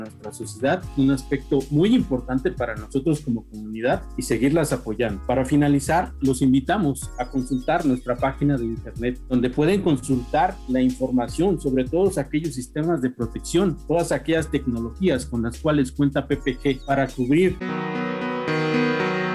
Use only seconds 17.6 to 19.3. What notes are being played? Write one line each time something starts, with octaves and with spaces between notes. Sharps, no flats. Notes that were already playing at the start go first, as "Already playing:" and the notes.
Already playing: F#3 B3
D#3
B3
B3
D#3
B3
F#3